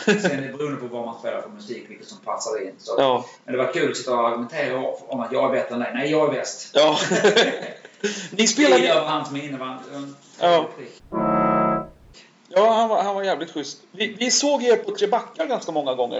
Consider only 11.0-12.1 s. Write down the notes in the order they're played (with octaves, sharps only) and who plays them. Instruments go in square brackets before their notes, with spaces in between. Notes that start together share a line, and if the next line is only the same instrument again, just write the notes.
[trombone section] D#3 F#3 A3 C4 D#4 E4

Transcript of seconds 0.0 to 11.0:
Sen är det beroende på vad man spelar för musik, vilket som passar in. Så. ja. Men det var kul att sitta och argumentera om att jag är bättre än dig. Nej, jag är bäst. Ja. Ni spelade... över hans minne var en Ja.